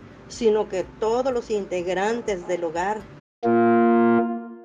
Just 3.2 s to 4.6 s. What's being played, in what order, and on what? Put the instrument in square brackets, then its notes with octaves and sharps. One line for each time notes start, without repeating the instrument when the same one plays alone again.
[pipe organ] A#3 F4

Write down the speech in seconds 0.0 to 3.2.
sino que todos los integrantes del hogar